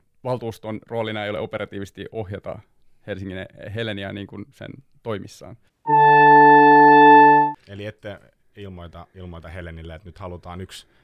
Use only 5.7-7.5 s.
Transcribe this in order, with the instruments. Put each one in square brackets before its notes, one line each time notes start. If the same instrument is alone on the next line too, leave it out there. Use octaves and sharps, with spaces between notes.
[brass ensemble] D3 A5